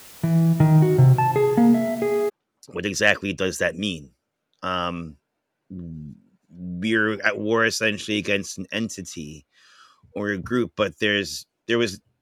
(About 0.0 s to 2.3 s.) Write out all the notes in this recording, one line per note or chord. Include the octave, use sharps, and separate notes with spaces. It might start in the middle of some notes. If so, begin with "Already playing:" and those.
E3
D#3
F#4
C3
A5
G#4
A#3
E5
G#4